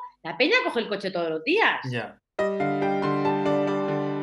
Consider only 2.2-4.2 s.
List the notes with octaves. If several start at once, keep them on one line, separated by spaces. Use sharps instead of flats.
G3 D#5
D3 F5
G3 G5
D3 C6
G3 A5
D3 D5
G3 D5
D3